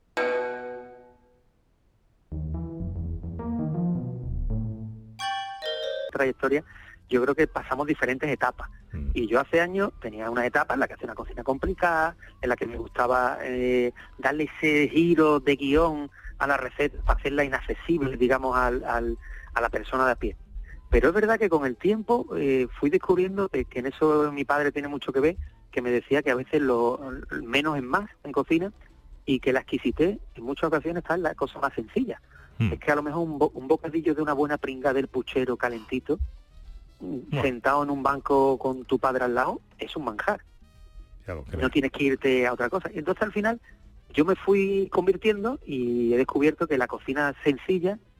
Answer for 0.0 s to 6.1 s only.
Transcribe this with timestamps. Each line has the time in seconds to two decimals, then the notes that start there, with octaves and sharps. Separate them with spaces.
0.17 B2
2.32 D#2
2.54 E3
2.80 F1
2.96 E2
3.23 E2
3.39 A#3
3.59 D#3
3.74 F3
3.95 B2
4.24 D1
4.50 A2
5.19 G5 C#6 G6 A6 F#7
5.62 A#4 C5 D#5
5.83 C5 C#5